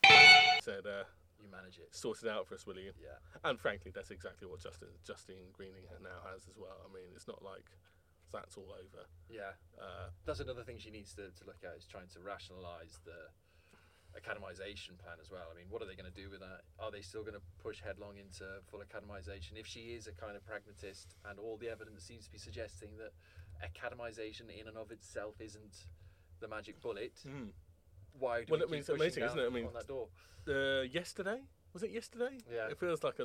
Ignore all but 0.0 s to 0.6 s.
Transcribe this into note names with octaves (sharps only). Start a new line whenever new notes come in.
G5
A4
F#5